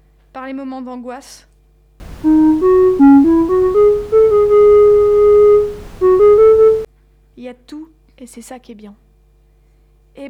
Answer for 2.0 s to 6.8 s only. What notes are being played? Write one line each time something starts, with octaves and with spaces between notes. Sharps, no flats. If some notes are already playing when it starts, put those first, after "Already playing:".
D#4
F#4
C#4
E4
F#4
G#4
A4
G#4
G#4
F#4
G#4
A4
A4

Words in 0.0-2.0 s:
par les moments d'angoisse.